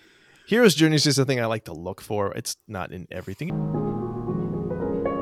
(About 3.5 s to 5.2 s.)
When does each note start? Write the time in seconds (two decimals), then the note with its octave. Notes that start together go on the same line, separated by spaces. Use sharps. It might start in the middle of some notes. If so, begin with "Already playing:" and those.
Already playing: G#2 D#3 F#3
3.73 A#2 G#4
3.78 G#3
4.01 F#4
4.27 F2 D#3 G#3 F#4
4.53 G#4
4.70 B4
4.80 F#2 F3 G#3 A#4
5.05 C#5